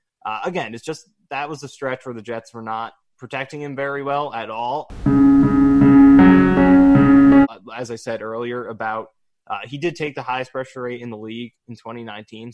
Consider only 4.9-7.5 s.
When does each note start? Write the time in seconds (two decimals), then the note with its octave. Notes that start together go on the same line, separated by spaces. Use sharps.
5.06 C#3
5.43 C#3
5.81 C#3
6.19 F#3
6.57 C#4
6.95 C#3
7.32 C#4